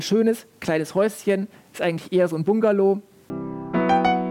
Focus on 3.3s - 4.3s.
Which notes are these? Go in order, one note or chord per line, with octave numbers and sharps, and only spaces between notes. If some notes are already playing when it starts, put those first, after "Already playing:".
Already playing: C3 E3 G3
F#3 B3 E4
G5
F#5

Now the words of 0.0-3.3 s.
schönes, kleines Häuschen ist eigentlich eher so ein Bungalow,